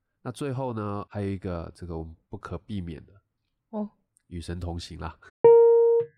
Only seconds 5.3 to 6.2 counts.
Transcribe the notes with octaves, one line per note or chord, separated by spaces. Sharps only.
A#4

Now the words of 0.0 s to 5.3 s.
那最后呢，还有一个这个我们不可避免的哦，与神同行啦。